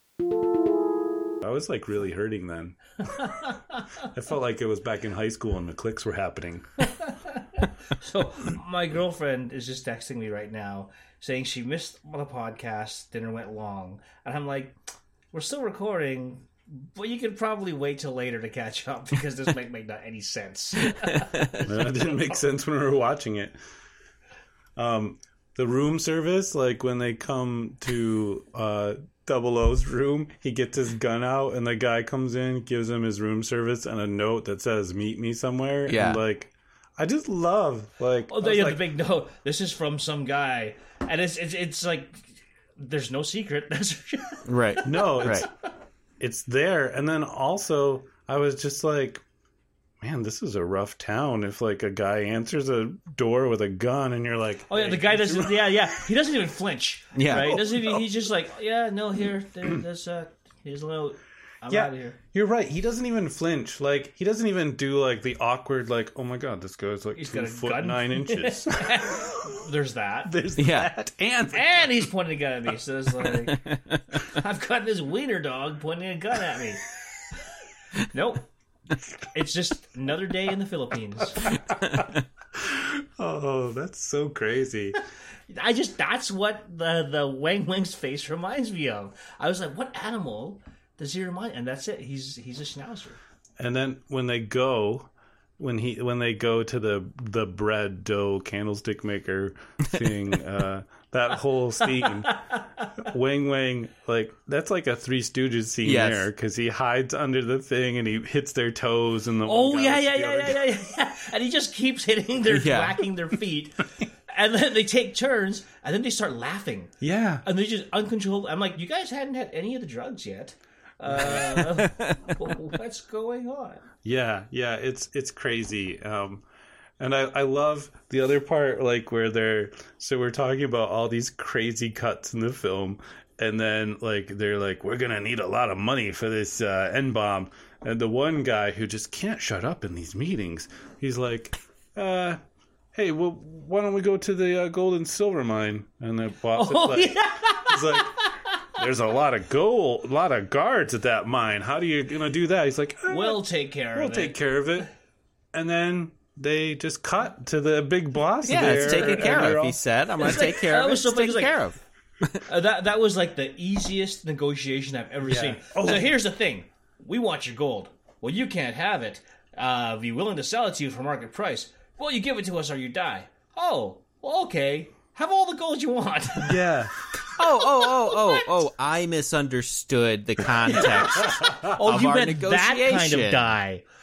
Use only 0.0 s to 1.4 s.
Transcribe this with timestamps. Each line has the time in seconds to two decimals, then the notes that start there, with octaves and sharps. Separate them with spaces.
0.20 F4
0.31 A4
0.43 F4
0.54 E4
0.66 G#4